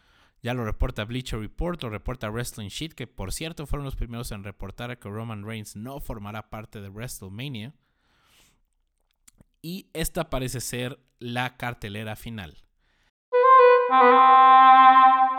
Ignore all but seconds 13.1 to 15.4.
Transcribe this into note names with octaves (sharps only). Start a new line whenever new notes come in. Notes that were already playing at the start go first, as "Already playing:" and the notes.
B4
C5
B4
C4
B3
C4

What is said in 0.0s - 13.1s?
Ya lo reporta Bleacher Report, lo reporta Wrestling Sheet, que por cierto fueron los primeros en reportar que Roman Reigns no formará parte de WrestleMania. Y esta parece ser la cartelera final.